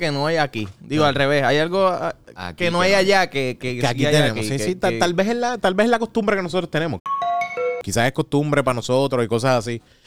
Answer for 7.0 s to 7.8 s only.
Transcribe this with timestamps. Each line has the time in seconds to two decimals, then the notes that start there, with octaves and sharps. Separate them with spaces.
7.06 C#6
7.22 F5
7.41 C#7
7.57 B4